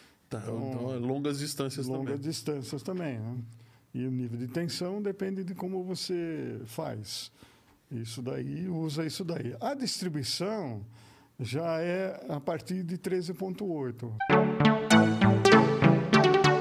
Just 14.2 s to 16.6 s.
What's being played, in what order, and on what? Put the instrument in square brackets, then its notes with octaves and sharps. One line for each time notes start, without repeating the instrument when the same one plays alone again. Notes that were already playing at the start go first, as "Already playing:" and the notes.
Already playing: [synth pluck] G5
D3 F#3 A3
D3 A3
A2 E3 A3 F#5
A2 G3
G4
C#3 E3 A3 A4
C#3 E3 G3
D3 A3 G4
F#4
G4
D3 F#4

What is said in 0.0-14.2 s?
Tá, então, então, é longas distâncias longas também. Longas distâncias também. Né? E o nível de tensão depende de como você faz. Isso daí, usa isso daí. A distribuição já é a partir de 13,8.